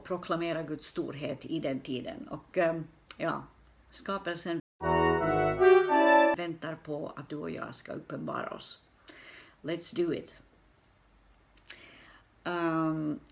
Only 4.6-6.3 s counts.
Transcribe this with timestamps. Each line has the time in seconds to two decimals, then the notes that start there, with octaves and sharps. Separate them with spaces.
4.82 E2 F#4 A#5
5.20 G#1 E5 F#5
5.59 F#4 G4
5.90 C#4 E4 D5 A5